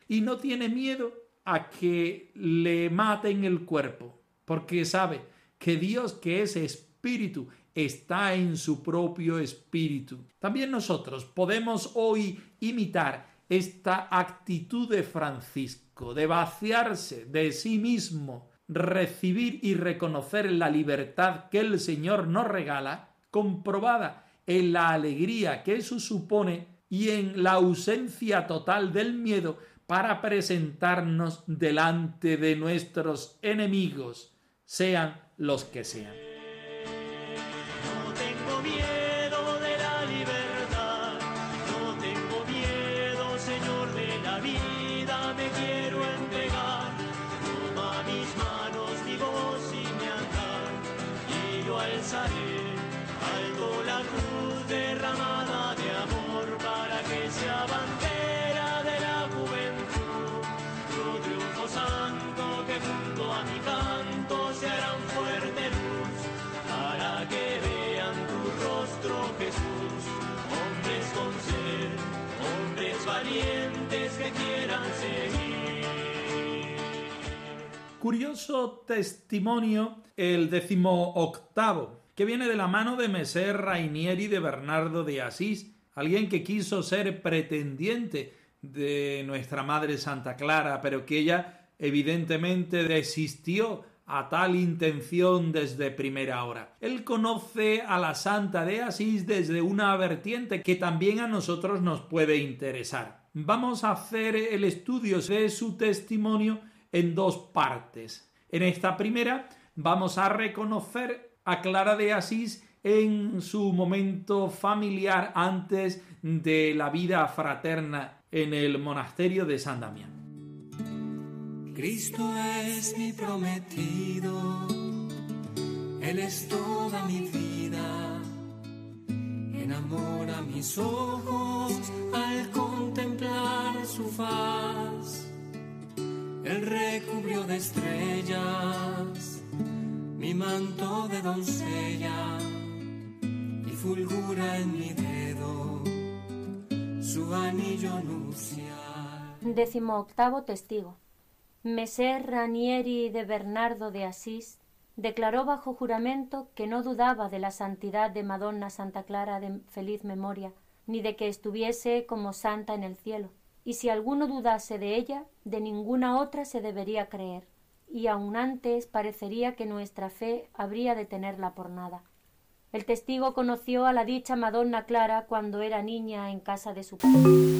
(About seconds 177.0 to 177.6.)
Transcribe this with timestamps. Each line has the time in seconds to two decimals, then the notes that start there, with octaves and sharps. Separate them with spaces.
177.04 C4
177.14 D#3
177.25 F#4